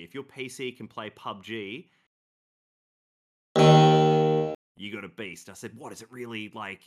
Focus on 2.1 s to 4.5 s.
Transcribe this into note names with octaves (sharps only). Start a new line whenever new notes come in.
D#2 D#3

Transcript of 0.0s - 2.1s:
If your PC can play PUBG,